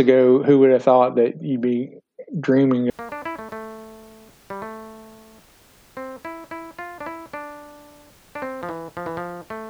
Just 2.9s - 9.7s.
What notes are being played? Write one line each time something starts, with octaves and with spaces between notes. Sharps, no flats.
A#3
D4
E4
A3
A3
G3
A3
C4
E4
E4
F4
D4
E4
D4
D4
C4
F3
E3
F3
E3
F3
A3